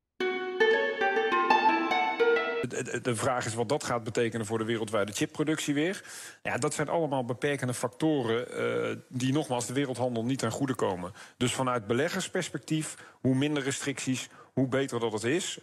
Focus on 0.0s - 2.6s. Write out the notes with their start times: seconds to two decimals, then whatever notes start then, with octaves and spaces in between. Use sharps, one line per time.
0.20 F#4
0.60 A4
0.73 C#5
1.01 G4
1.16 A4
1.32 F4
1.50 A5
1.68 E4
1.91 F#5
2.20 A#4
2.36 E5